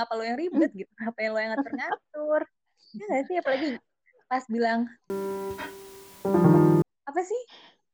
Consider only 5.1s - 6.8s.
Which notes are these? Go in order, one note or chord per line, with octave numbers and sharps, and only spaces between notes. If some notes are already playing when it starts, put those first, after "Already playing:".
Already playing: G3
G3
F3
D#3
F3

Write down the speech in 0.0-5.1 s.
apa lo yang ribet gitu. Apa yang lo yang ngatur-ngatur. Ya gak sih? Apalagi pas bilang